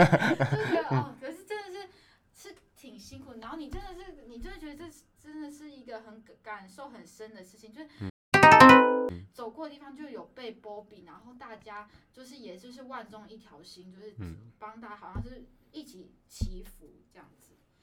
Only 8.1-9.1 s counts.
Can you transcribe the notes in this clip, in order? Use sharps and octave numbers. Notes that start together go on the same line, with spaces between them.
G4
D#4
A4
C4
B4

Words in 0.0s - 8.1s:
哦，可是真的是是挺辛苦。然后你真的是，你真的觉得这是。真的是一个很感受很深的事情，就是